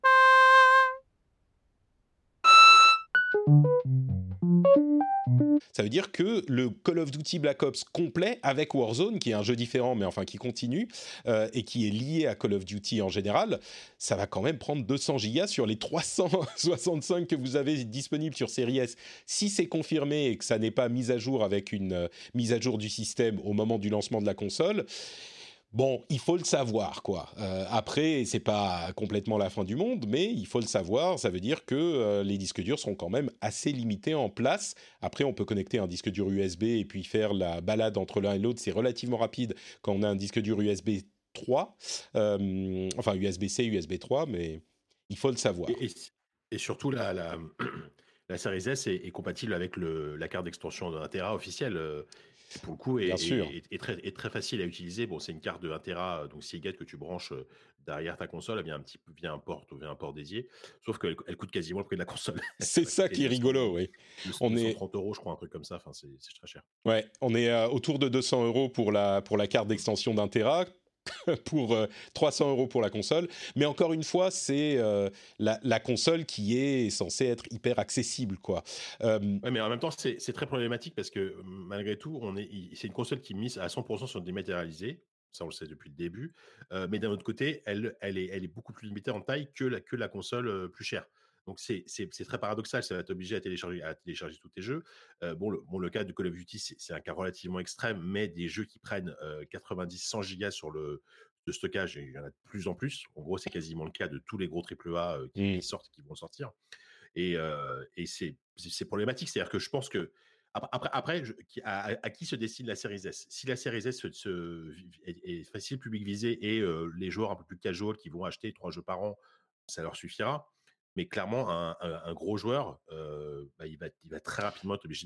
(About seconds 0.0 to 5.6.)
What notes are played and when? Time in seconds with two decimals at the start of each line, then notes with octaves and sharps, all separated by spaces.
0.05 C5
2.46 E6
3.15 F#6
3.34 G#4
3.47 D3
3.64 B4
3.85 C3
4.09 F#2
4.42 F3
4.65 C#5
4.76 D4
5.01 G5
5.27 B2
5.40 D4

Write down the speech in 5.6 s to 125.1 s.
Ça veut dire que le Call of Duty Black Ops complet avec Warzone, qui est un jeu différent, mais enfin qui continue euh, et qui est lié à Call of Duty en général, ça va quand même prendre 200 gigas sur les 365 que vous avez disponibles sur Series S. Si c'est confirmé et que ça n'est pas mis à jour avec une mise à jour du système au moment du lancement de la console, Bon, il faut le savoir, quoi. Euh, après, c'est pas complètement la fin du monde, mais il faut le savoir. Ça veut dire que euh, les disques durs sont quand même assez limités en place. Après, on peut connecter un disque dur USB et puis faire la balade entre l'un et l'autre. C'est relativement rapide quand on a un disque dur USB 3, euh, enfin USB-C, USB 3, mais il faut le savoir. Et, surtout, la, la, Series S est, compatible avec le, la carte d'extension de 1 Tera officielle pour le coup, est, très, très, facile à utiliser. Bon, c'est une carte de 1 Tera, donc Seagate que tu branches euh, derrière ta console, elle vient un petit peu via un port ou via un port dédié. Sauf qu'elle elle coûte quasiment le prix de la console. C'est ça qui est rigolo, oui. On est 30 euros, je crois, un truc comme ça. Enfin, c'est très cher. Ouais, on est euh, autour de 200 euros pour la pour la carte d'extension d'un Tera pour 300 euh, euros pour la console. Mais encore une fois, c'est euh, la, console qui est censée être hyper accessible, quoi. Euh, mais en même temps, c'est très problématique parce que malgré tout, c'est une console qui mise à 100% sur le dématérialisé. Ça, on le sait depuis le début. mais d'un autre côté, elle, est, beaucoup plus limitée en taille que la console plus chère. Donc c'est très paradoxal, ça va t'obliger à télécharger, à télécharger tous tes jeux. Euh, bon, le, bon, le cas du Call of Duty, c'est un cas relativement extrême, mais des jeux qui prennent 90-100 euh, gigas sur le de stockage, il y en a de plus en plus. En gros, c'est quasiment le cas de tous les gros AAA euh, qui, mmh. sortent, qui vont sortir. Et, et c'est problématique. C'est-à-dire que je pense que après, après à, qui se destine la série S? Si la série S se, est, est, facile public visé et les joueurs un peu plus casual qui vont acheter trois jeux par an, ça leur suffira. Mais clairement, un, gros joueur, euh, bah, il, va, il va très rapidement être obligé